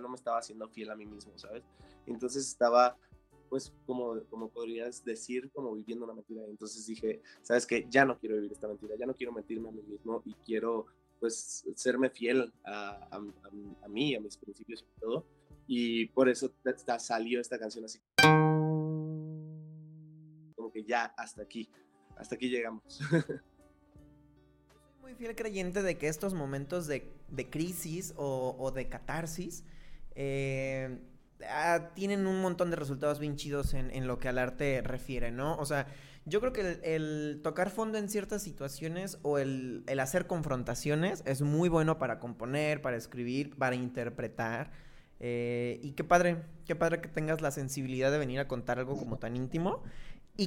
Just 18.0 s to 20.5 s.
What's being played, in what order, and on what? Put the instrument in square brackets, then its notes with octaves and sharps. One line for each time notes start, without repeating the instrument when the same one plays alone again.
[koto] D#3 G5